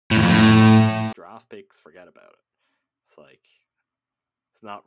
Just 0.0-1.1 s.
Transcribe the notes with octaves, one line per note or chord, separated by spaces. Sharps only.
A2
E2
F2
A2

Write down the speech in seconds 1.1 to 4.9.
draft picks, forget about it. It's like it's not